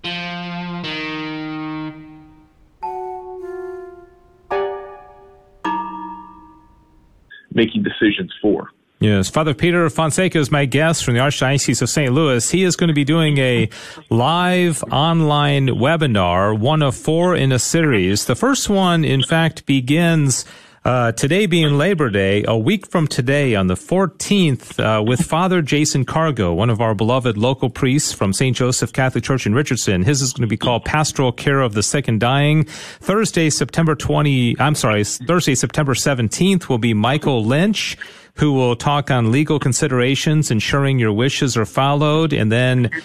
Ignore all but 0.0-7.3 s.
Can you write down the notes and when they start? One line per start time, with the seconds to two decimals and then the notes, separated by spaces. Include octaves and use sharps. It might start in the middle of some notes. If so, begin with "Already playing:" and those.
0.05 F3
0.84 D#3
2.83 F#4 F#5 A5
3.39 F4
4.51 G4 D5 F#5 G#5 A#5 D6
5.65 D#4 E4 A#5 B5 D6